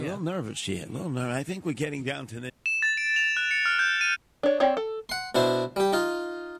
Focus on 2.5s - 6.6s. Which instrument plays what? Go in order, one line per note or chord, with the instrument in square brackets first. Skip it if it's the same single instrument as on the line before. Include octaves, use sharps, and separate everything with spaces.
[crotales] E7
A6
D7
F7
F#6
C#7
F6
G6
D#7
[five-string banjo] D4 C#5
C4 C#5 D5
A4
[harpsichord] F#5 C6
B2 D4 E4 C5
G3 G4
D#4 F4